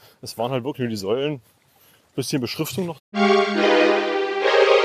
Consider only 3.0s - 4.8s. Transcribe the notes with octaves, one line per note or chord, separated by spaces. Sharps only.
G#3 G4 F5 C#6
D#4 F4 G4 G#4 B4 D#5
G4
G4 G#4 A#4 C5 C#5 D#5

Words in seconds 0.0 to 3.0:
es waren halt wirklich nur die Säulen, bisschen Beschriftung noch